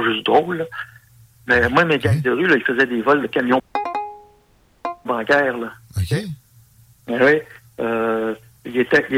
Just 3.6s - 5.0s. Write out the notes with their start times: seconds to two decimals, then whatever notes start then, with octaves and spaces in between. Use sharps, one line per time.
3.75 G#4
3.85 F4
3.95 G#4
4.85 F4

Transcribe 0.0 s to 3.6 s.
juste drôle, là. Mais moi, mes gangs de rue, là, ils faisaient des vols de camions